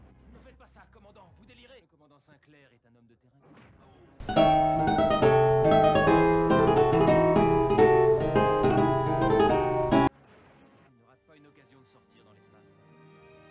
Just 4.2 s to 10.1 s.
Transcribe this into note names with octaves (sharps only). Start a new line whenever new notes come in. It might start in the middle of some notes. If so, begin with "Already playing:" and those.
F#5
D#3 C#5 E5
D#3
F#5
E5
D#5
C3 A4 C#5
D#3
E5
D#5
C#5
E3 G#4 C5
C3 C5
A4
G#4
F#4 A4
E3 F#4
G#4
D#4 F#4
C3 E4 G#4
G#4
C3 F#4 A4
D#3
G#4 C5
C3 G#4
F#4
E4 G#4
D#3
C5
A4
G#4
C3 D#4 F#4
C3 C#4 E4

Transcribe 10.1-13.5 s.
Il ne rate pas une occasion de sortir dans l'espace.